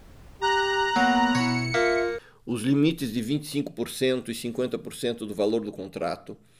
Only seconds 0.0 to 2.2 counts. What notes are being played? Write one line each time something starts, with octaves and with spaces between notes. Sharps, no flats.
G4 A#5 F#6
F#3 A#3 B3
B2 E4 C#5 C#7
A#3 F4 E5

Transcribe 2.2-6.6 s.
os limites de 25% e 50% do valor do contrato